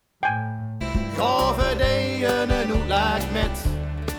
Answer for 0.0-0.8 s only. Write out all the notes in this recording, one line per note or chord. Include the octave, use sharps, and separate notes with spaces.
A2 G5 G#5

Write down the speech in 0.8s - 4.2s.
gaven die een uitleg met.